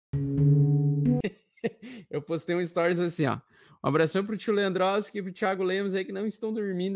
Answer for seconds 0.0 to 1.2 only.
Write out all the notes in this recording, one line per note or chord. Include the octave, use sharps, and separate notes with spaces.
C#3
D3
B3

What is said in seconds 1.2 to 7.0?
eu postei um stories assim, ó. Um abração pro tio Leandroski e pro Thiago Lemos aí que não estão dormindo.